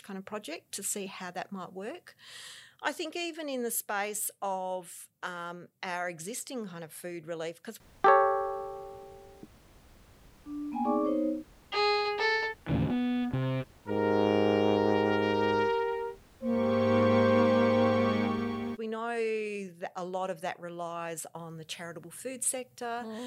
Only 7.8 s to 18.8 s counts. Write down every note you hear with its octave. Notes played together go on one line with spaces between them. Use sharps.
G4 A4 C#5
D4
A#3 B3 G5 G#5
C4 D#4 G#4 D5 C#6 D6
B3 D#4 C5 C#5
G#4
A4
D#2 A2 C#3 E3
B3
C3
G#2 G4 A#4
G#2 A#3 G4 C5 C#6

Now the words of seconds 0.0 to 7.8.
kind of project to see how that might work. I think even in the space of um, our existing kind of food relief, because